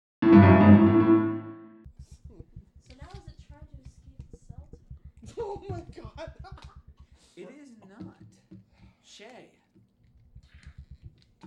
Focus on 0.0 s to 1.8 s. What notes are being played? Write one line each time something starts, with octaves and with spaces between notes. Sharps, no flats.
A2
G2
F#2
G2
G#2
A2
A2
A2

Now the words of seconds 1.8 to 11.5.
warlocks. So now is it trying to escape the cell tower? oh my god. It is not. Shay,